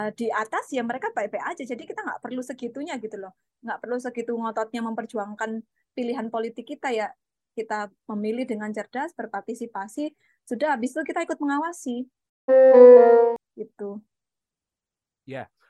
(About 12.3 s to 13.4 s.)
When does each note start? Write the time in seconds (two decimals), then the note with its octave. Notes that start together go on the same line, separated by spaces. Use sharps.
12.48 C4
12.73 B3
12.97 A#3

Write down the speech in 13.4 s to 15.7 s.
gitu. Ya